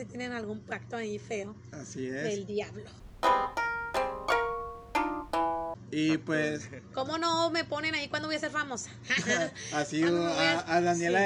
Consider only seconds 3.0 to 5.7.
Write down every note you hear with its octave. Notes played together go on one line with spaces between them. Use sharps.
G3 G#3 B3 C4
A#4
G3 G#3 C4
A#4 F5 C#6
D4 D#4 F4
E3